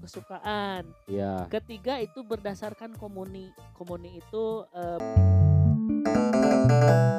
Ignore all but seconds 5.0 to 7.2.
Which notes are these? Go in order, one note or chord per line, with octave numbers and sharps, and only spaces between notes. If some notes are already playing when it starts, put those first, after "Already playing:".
Already playing: A2 C4
F#2
D3
A3
D4
A2
B2 A3
C3
D3 C4
C3
B2
D3
D3
E3 G3